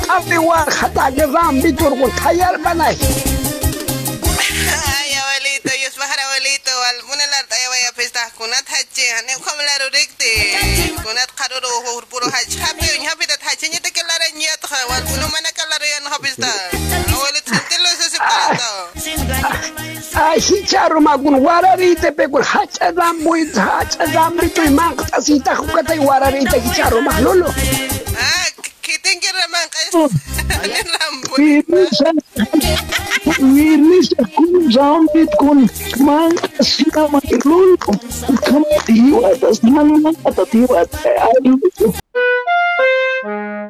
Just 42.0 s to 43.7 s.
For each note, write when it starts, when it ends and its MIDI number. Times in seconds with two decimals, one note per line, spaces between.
42.16 42.40 71
42.47 42.76 77
42.80 43.18 72
43.24 43.64 56